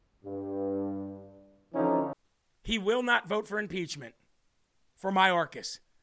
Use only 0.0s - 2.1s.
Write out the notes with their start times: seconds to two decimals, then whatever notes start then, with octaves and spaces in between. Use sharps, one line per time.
0.24 G2
1.74 D3 E3 F3 C#4 D#4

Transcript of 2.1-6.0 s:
He will not vote for impeachment for Mayorkas.